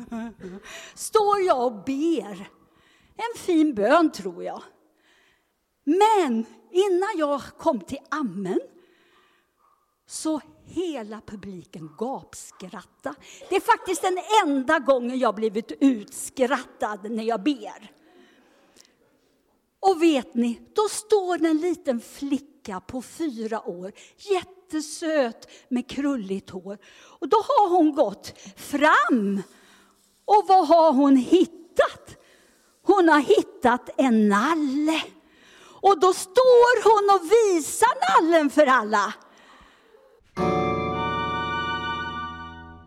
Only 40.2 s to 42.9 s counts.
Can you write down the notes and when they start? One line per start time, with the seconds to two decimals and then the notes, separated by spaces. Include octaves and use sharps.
40.37 A#1 E2 D3 F#3 D#5 D6 C7
40.94 A#5 F#6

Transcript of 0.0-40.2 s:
står jag och ber. En fin bön tror jag. Men innan jag kom till amen så hela publiken gapskratta. Det är faktiskt den enda gången jag blivit utskrattad när jag ber. Och vet ni, då står en liten flicka på fyra år, jättesöt med krulligt hår. Och då har hon gått fram. Och vad har hon hittat? Hon har hittat en nalle. Och då står hon och visar nallen för alla.